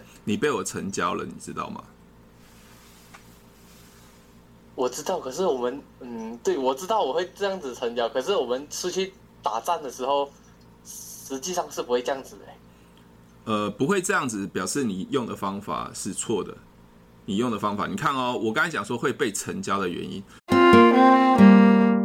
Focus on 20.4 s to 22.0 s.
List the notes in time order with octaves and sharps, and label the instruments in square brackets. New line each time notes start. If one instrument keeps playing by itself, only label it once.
[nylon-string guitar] C4 [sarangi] F4
[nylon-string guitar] A#3
[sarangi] C4
[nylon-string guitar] G3 [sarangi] A#3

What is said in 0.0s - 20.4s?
Okay, 你被我成交了，你知道吗？我知道，可是我们，嗯，对，我知道我会这样子成交，可是我们出去打仗的时候，实际上是不会这样子的。呃，不会这样子，表示你用的方法是错的。你用的方法，你看哦，我刚才讲说会被成交的原因，